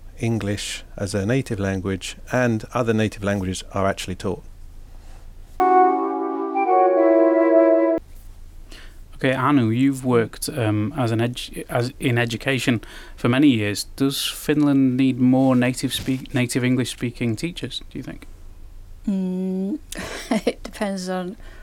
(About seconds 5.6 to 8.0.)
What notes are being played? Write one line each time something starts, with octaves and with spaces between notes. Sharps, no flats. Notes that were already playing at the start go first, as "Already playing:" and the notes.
Already playing: C#4 E4 F#4 G4 F#5
G5
F4 F#4 A#4 C#5 F#5
E4 E5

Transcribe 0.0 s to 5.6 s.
English as a native language and other native languages are actually taught.